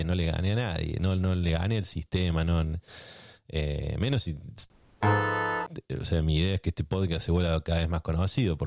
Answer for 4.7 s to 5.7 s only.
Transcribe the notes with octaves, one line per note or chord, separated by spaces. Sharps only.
G#2 F3 D#4 A4 B4